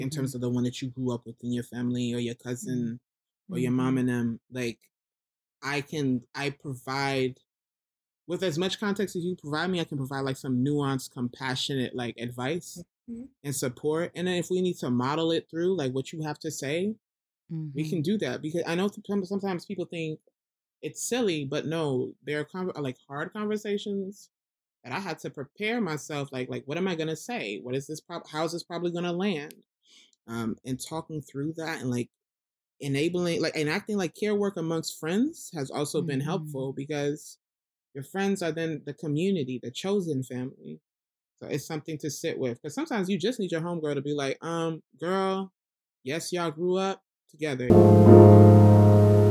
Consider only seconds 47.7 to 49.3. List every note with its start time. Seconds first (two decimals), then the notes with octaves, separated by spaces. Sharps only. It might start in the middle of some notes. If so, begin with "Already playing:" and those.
Already playing: G#2 F3 A3
48.06 G#2 F3 A3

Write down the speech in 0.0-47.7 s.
in terms of the one that you grew up with in your family or your cousin mm-hmm. or your mom and them. Like I can I provide with as much context as you provide me, I can provide like some nuanced, compassionate like advice mm-hmm. and support. And then if we need to model it through like what you have to say, mm-hmm. we can do that. Because I know sometimes people think it's silly, but no, there are con- like hard conversations that I had to prepare myself. Like, like what am I gonna say? What is this? Pro- how is this probably gonna land? Um, and talking through that and like enabling, like, and acting like care work amongst friends has also mm-hmm. been helpful because your friends are then the community, the chosen family. So it's something to sit with. Because sometimes you just need your homegirl to be like, um, girl, yes, y'all grew up together.